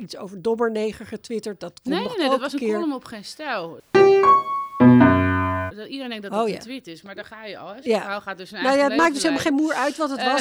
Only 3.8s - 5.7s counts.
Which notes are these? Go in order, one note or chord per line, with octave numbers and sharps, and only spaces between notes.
G4
C#6
B2
F#2